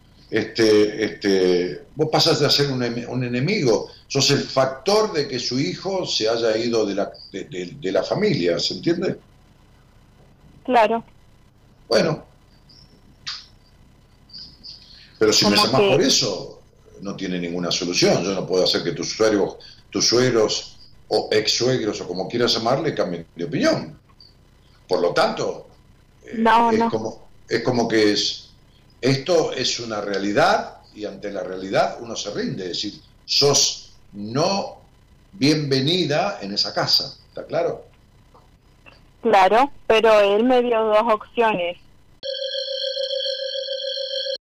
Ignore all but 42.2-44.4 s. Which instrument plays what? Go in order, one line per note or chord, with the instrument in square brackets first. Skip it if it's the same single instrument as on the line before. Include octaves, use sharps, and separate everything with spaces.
[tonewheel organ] C5 C#5